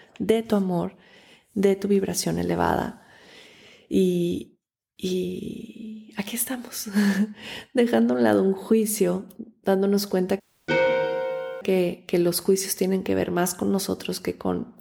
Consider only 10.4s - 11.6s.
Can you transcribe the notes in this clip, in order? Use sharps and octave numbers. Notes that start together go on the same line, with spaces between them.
A#4 C5 F#5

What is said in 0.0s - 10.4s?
de tu amor, de tu vibración elevada. Y, y aquí estamos, dejando a un lado un juicio, dándonos cuenta